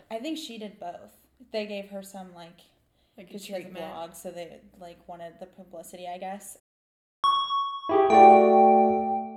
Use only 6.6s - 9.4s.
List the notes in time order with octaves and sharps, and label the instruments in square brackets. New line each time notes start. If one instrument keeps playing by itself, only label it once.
[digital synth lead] C#6
[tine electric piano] E4 G4 G#4
[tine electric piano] A3 F#4 D5 [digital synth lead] G5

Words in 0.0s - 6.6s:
I think she did both. They gave her some like like a because she has a blog, so they like wanted the publicity, I guess.